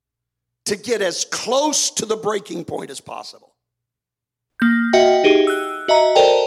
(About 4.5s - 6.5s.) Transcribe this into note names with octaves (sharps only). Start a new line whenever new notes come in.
A#3 G6
F#4 D#5 E5 F#5 G5
D#4 G4 G#4
E6 F#6
F#4 D#5 E5 A#5
A4 A#4 C5 D5 G5 A5